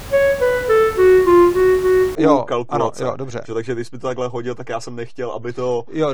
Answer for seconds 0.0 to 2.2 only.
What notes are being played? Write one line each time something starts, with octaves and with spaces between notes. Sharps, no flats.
C#5
B4
A4
F#4
F4
F#4
F#4